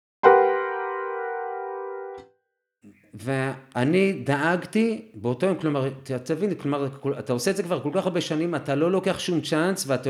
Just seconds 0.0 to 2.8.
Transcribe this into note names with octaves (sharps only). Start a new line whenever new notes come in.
G4 A#4 B4 F#5 G5 C6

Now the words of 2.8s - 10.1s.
ואני דאגתי באותו יום, כלומר, תבין, כלומר, אתה עושה את זה כבר כל כך הרבה שנים, אתה לא לוקח שום צ'אנס, ואתה